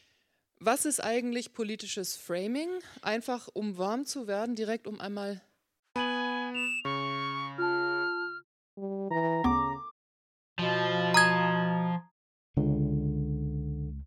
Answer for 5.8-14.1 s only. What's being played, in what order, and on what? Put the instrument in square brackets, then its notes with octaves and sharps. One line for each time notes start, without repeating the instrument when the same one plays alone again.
[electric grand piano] B3 [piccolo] G#5 [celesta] B5 D#7 F#7
[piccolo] E7 [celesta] F7
[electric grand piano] C#3 [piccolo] C#6
[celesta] F4 A5 [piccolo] F6
[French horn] G3
[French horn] E3 [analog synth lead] A#5
[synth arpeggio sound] D2 B3 [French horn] C#3 [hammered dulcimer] D6
[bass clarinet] B2 [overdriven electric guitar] F3
[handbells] A#5 D#6 G#6
[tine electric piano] C#2 [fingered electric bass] D3